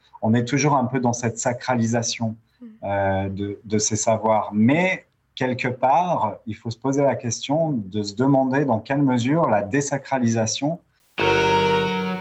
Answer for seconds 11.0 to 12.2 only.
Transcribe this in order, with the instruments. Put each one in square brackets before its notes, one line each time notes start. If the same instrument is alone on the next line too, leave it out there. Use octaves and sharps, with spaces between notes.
[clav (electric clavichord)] G1 [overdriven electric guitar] F#3 [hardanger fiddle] A#4 [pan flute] A#5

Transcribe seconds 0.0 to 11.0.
on est toujours un peu dans cette sacralisation mm. euh, de, de, ces savoirs. Mais quelque part, il faut se poser la question de se demander dans quelle mesure la désacralisation,